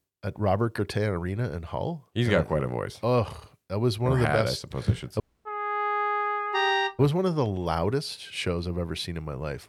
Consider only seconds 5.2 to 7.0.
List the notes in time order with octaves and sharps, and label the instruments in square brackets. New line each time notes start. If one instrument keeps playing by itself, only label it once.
[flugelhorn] G#4
[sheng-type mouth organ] G4 A#5